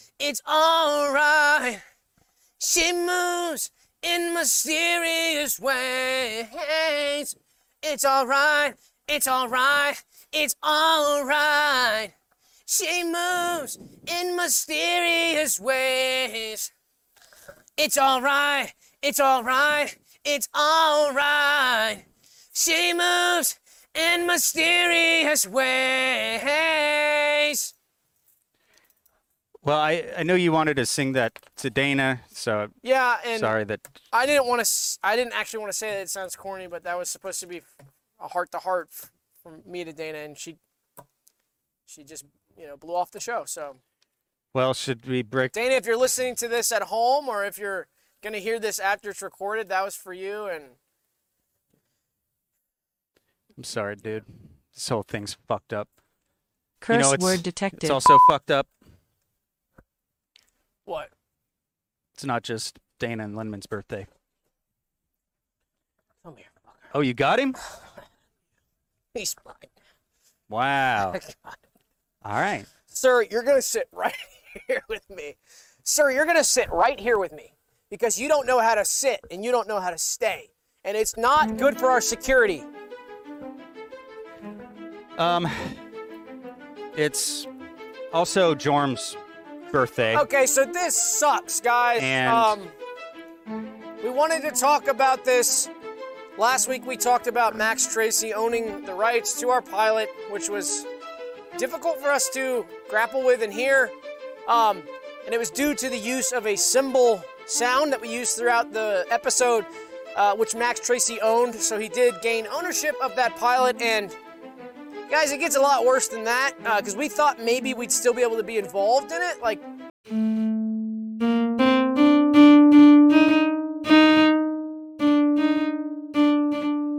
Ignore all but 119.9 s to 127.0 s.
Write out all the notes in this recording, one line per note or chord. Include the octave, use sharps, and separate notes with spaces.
A3
A#3
C4
D4
D4
D4
D#4
D#4
D4
D#4
D4
D4